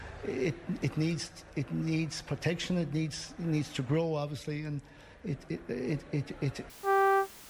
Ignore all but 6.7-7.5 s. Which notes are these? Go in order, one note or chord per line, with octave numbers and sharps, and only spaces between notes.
G4